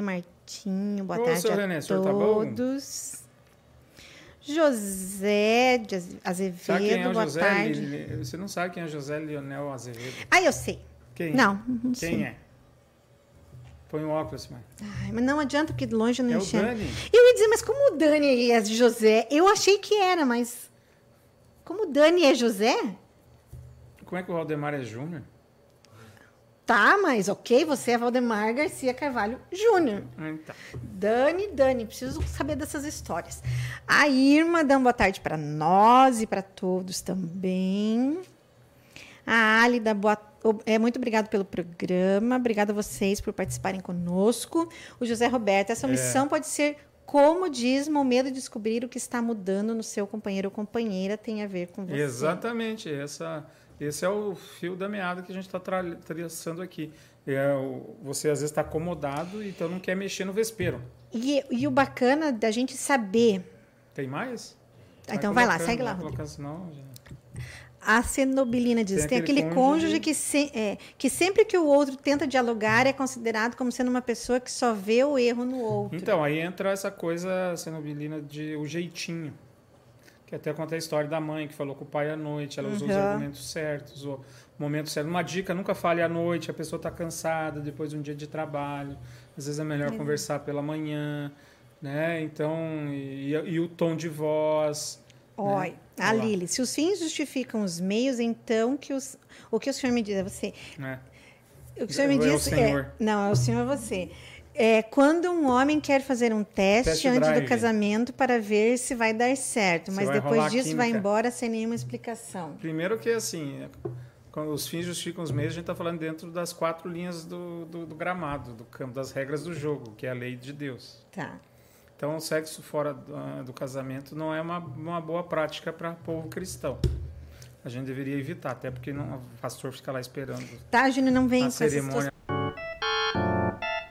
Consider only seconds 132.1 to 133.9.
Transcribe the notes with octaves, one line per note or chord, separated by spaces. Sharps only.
G#2 D3 C#4 F#4
E5
A4 G#5 C6 C#6 F6 G6
F#2 A#2 F3 F#3 A3 D4
E5 F5 A5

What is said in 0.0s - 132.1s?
Martinho, boa Ô, tarde a senhor tá bom? todos. José de Aze- Azevedo, Sabe quem é boa José? tarde. Li- Você não sabe quem é José Leonel Azevedo? Ah, eu sei. Quem? Não, não Quem sei. é? Põe o óculos, mãe. Ai, mas não adianta, porque de longe eu não É o enxergo. Dani. Eu ia dizer, mas como o Dani é José? Eu achei que era, mas. Como o Dani é José? Como é que o Valdemar é Júnior? Tá, mas ok, você é Valdemar Garcia Carvalho Júnior. Tá. Dani, Dani, preciso saber dessas histórias. A Irma, dá uma boa tarde para nós e para todos também. A Álida, boa é, muito obrigado pelo programa. Obrigada a vocês por participarem conosco. O José Roberto, essa É. missão pode ser comodismo ou medo de descobrir o que está mudando no seu companheiro ou companheira tem a ver com você. Exatamente. Essa, esse é o fio da meada que a gente está traçando aqui. É, você às vezes está acomodado, então não quer mexer no vespeiro. E, e o bacana da gente saber. Tem mais? Ah, então vai lá, segue lá, Rodrigo. colocando, senão A Cenobilina diz: Tem tem, aquele aquele cônjuge- cônjuge, que, se- é, que sempre que o outro tenta dialogar é considerado como sendo uma pessoa que só vê o erro no outro. Então, aí entra essa coisa cenobilina de o jeitinho. Que até conta a história da mãe que falou com o pai à noite, ela usou os Uhum. argumentos certos, o momento certo. Uma dica, nunca fale à noite, a pessoa está cansada depois de um dia de trabalho. Às vezes é melhor Uhum. conversar pela manhã, né? Então, e, e o tom de voz. Olha, né? a lá, Lili, se os fins justificam os meios, então que os, o que o senhor me diz é você. né? O que o senhor me É o diz senhor. é. Não, é o senhor é você. É quando um homem quer fazer um teste Test antes drive. do casamento para ver se vai dar certo, mas depois disso vai embora sem nenhuma explicação. Primeiro que assim, quando os fins justificam os meios, a gente está falando dentro das quatro linhas do, do, do gramado, do campo, das regras do jogo, que é a lei de Deus. Tá. Então, o sexo fora do, ah, do casamento não é uma, uma boa prática para povo cristão. A gente deveria evitar, até porque não, o pastor fica lá esperando Tá, Júnior, não vem a com cerimônia,